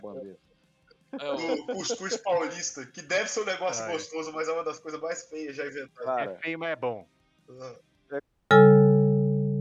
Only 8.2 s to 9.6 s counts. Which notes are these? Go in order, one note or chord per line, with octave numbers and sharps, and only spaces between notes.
C#3 G3 A4 G#5 E6